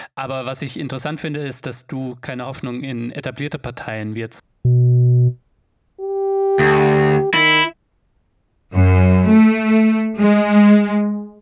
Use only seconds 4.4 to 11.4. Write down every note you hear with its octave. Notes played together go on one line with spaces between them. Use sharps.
B2
G4
D2
D#3 E4
F#2
A3
G#3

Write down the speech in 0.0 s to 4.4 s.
Aber was ich interessant finde, ist, dass du keine Hoffnung in etablierte Parteien, wie jetzt